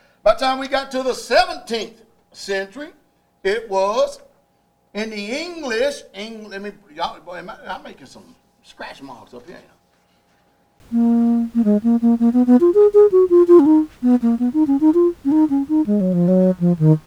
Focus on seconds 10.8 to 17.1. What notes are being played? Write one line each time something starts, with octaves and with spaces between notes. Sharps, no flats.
A#3
A#3
G#3
A#3
A#3
A#3
B3
B3
F4
G#4
G#4
F#4
F4
F4
C#4
D#4
B3
A#3
B3
D#4
C#4
D#4
F4
C#4
D#4
C#4
D#4
G#3
F#3
F3
F#3
F3
D#3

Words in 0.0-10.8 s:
By the time we got to the 17th century, it was in the English. Eng, let me, y'all, boy, I'm making some scratch marks up here.